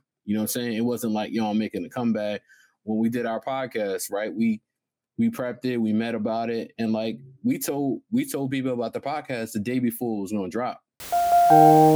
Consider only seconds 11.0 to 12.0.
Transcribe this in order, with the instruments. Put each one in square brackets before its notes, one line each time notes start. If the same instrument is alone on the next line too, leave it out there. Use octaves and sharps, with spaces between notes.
[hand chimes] F5
F5
[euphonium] D#3 [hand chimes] G5